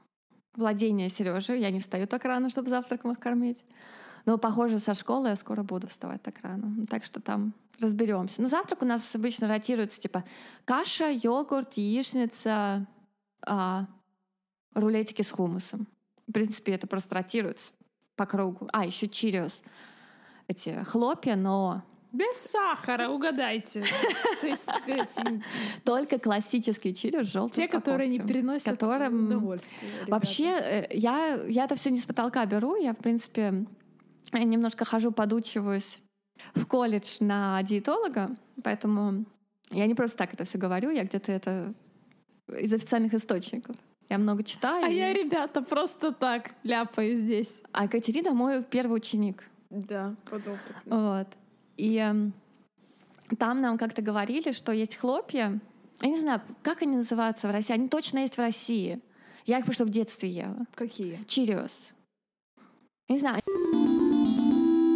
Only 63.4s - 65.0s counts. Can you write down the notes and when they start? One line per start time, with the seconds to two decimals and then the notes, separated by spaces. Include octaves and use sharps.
63.47 G4
63.55 F4
63.65 E4
63.73 A#3 D4
63.86 C4 E4
63.99 D4 F4
64.12 A#3 D4
64.25 A3 C4
64.38 A#3 D4
64.51 C4 E4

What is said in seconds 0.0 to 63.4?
владение Сережи. Я не встаю так рано, чтобы завтраком их кормить. Но, похоже, со школы я скоро буду вставать так рано. Ну, Так что там разберемся. Но завтрак у нас обычно ротируется типа каша, йогурт, яичница, а, рулетики с хумусом. В принципе, это просто ротируется по кругу. А, еще чириос. Эти хлопья, но Без сахара, угадайте. То есть эти, только классические чириос желтые. те, которые не приносят которым- удовольствия. ребята. Вообще, э, я, я это все не с потолка беру. Я, в принципе, немножко хожу, подучиваюсь в колледж на диетолога, поэтому я не просто так это все говорю, я где-то это из официальных источников. Я много читаю. А и- я, ребята, просто так ляпаю здесь. А Катерина мой первый ученик. Да, подопытно. Вот. И эм, там нам как-то говорили, что есть хлопья. Я не знаю, как они называются в России. Они точно есть в России. Я их просто в детстве ела. Какие? Чириос. Не знаю,